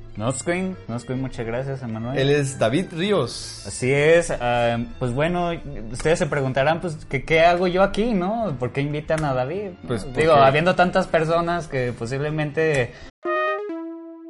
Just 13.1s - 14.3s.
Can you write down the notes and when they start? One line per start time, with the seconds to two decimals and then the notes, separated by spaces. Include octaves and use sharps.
13.25 F4 D#5
13.36 F#4
13.47 G4
13.58 G#4
13.69 E4